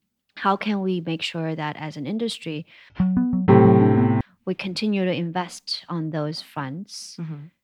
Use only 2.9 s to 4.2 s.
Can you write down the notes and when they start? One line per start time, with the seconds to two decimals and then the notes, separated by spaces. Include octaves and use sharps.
3.00 F#3
3.17 B3
3.33 F#3
3.48 A2 C3 F#3
3.64 F#3
3.81 D4
3.98 B3